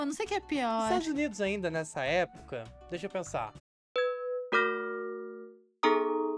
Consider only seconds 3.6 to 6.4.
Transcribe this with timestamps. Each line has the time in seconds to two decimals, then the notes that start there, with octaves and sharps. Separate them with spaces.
3.96 B4 G#6
4.52 A3 F#4 A#4 D6 F6 A#6
5.83 B3 D#4 G#4 A4 A#5 D#6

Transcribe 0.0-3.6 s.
não sei o que é pior. Estados Unidos ainda nessa época, deixa eu pensar.